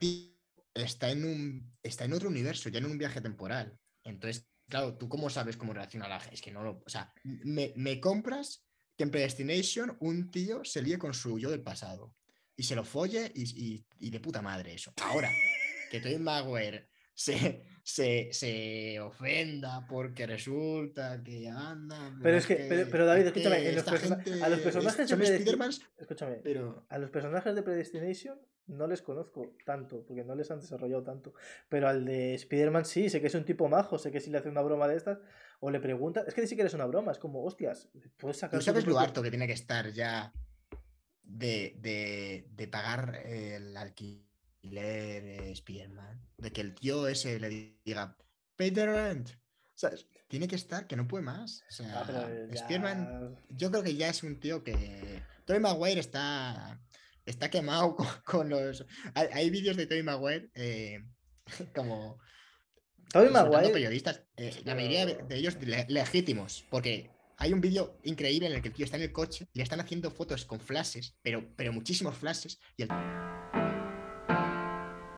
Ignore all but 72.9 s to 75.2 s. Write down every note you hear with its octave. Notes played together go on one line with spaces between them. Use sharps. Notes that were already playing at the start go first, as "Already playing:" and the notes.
Already playing: F2 D3 A3
G2 E3 A3 E4
D3 F3 A3